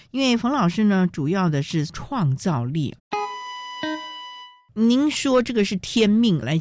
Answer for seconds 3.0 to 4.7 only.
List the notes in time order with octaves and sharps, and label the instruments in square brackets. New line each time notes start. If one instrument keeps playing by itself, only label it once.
[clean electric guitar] G#4 [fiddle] B5
[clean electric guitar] D#4